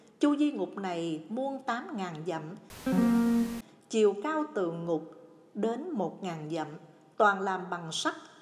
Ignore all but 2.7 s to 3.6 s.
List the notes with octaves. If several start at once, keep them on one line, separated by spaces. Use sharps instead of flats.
C4
F#3
A#3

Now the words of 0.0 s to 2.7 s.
Chu di ngục này muôn tám ngàn dặm,